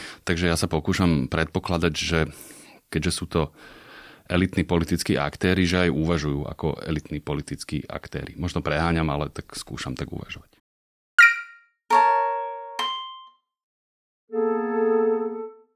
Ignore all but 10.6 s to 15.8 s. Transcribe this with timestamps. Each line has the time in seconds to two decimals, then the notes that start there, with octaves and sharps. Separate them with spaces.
11.19 F6 A#6 D7
11.90 A#4 C#5 A5
12.79 C6
14.31 A#3 B3 G#4 A4